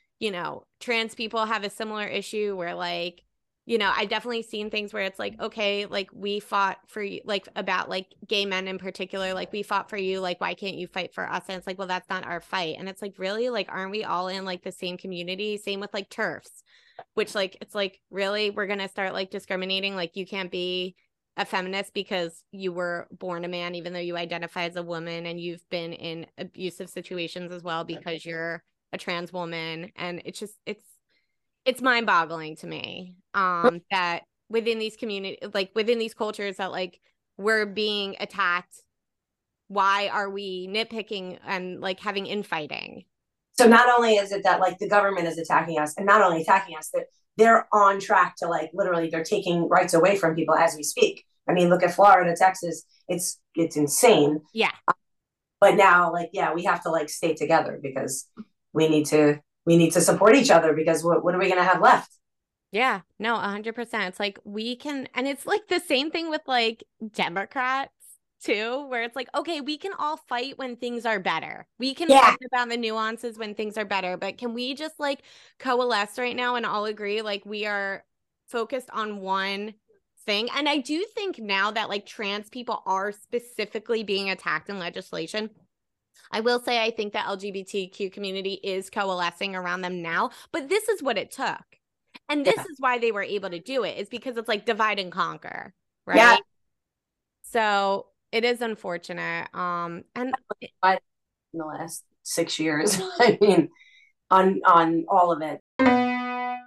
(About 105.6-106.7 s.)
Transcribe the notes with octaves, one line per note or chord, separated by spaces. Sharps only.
C4
B3